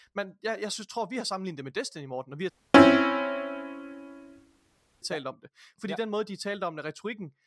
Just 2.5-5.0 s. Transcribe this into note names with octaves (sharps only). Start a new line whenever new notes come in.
C4 C#4 E4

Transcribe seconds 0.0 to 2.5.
men jeg, jeg synes, tror vi har sammenlignet det med Destiny, Morten, når vi har